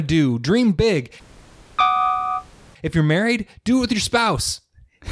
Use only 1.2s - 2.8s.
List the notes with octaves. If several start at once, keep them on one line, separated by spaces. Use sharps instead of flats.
F#5 D6 D#6